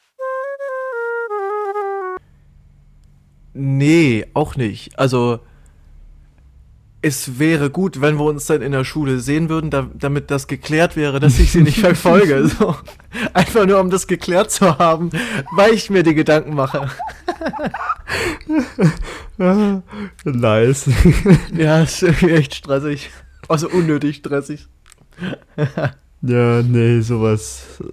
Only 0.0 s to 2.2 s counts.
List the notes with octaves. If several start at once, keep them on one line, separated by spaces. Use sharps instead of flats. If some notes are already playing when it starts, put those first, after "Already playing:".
C5
C#5
C#5
C5
A#4
G#4
G4
G#4
G4
G#4
G4
F#4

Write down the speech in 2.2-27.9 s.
Nee, auch nicht. Also, es wäre gut, wenn wir uns dann in der Schule sehen würden, da, damit das geklärt wäre, dass ich sie nicht verfolge. So. Einfach nur, um das geklärt zu haben, weil ich mir die Gedanken mache. nice. Ja, ist irgendwie echt stressig. Also unnötig stressig. ja, nee, sowas,